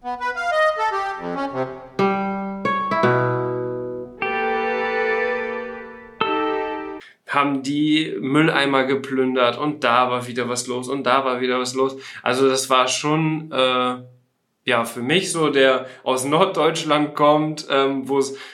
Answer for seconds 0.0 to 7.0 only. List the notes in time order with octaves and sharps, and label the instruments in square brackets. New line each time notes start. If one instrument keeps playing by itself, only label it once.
[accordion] B3
B4
F5
D#5
A4
G4
F2
C#4
C3
[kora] G3
C#5
E4
B2
[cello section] A#3 A4 B4 [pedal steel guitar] G4
[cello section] D#4 G4 [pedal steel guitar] A4 E6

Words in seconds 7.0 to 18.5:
haben die Mülleimer geplündert und da war wieder was los und da war wieder was los. Also das war schon äh, ja für mich so, der aus Norddeutschland kommt, ähm, wo es